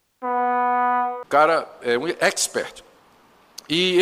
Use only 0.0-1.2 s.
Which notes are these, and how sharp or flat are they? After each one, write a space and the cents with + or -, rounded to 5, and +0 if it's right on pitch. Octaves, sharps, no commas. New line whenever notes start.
B3 -5